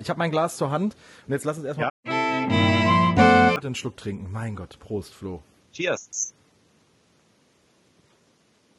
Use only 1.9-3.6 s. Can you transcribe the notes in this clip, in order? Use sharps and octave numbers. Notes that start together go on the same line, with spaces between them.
C3 E4 A4
G2 A#2 D#3 G3 E4
F3 C6
F#2 A3 B3 A4 C5 D5 F#5